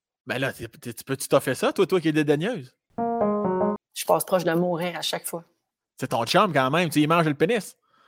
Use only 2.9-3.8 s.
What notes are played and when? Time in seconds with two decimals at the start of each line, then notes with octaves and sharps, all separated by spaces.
2.98 A#3
3.21 G#3
3.44 F#3
3.61 G#3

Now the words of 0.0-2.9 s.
Ben là, tu peux-tu t'as fait ça, toi, toi qui es dédaigneuse?